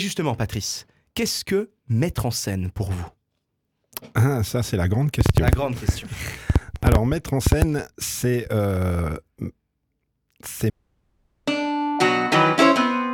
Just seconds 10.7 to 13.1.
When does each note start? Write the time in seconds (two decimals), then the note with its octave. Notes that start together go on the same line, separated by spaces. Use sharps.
11.47 D4
12.00 B2 F#3 F#4
12.32 D#3 E3 F#3 B4
12.58 C#4 E4 G#4 C5 C#5
12.76 B3 C4